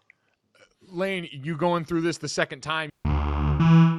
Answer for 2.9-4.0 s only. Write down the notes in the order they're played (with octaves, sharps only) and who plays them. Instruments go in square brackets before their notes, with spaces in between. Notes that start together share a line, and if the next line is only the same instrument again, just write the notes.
[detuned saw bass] D2
E3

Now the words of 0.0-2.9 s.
Lane, you going through this the second time?